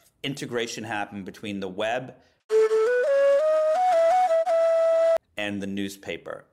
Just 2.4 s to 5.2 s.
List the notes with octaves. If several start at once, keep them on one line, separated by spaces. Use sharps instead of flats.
A4
A4
B4
D#5
C#5
D#5
F#5
E5
F#5
E5
F#5
E5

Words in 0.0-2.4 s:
integration happened between the web